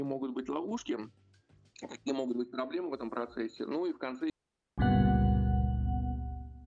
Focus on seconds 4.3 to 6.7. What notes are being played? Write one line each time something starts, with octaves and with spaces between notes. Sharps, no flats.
G1 C#2 G2 A#2 B3 F#5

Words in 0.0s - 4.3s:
могут быть ловушки, какие могут быть проблемы в этом процессе. Ну и в конце,